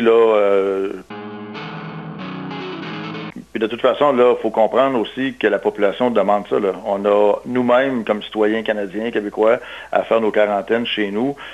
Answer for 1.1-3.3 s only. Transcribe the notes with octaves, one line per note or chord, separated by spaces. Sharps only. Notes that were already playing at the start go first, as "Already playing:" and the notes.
Already playing: A2 G#3 D#4 G#4
E2 D#3 G#3 A4
F#2 D#3 F#3 C#4
G#4
F#4
E4
A2 E3 G#3 D#4 F#4
G#4
A4
A4